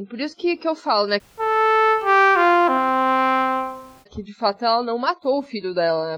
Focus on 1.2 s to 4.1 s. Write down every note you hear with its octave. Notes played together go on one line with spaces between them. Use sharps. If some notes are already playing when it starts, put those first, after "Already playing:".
A4
G4
F4
C4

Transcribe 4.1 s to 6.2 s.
Que de fato ela não matou o filho dela, né?